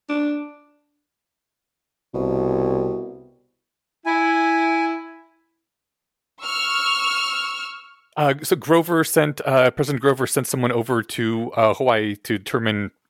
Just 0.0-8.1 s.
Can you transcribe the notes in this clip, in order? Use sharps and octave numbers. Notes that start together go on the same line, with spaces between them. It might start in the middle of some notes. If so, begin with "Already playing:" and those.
D4
C2 B2
E4 G#5
C#6 E6 F6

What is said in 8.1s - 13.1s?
Uh, so Grover sent uh, President Grover sent someone over to uh, Hawaii to determine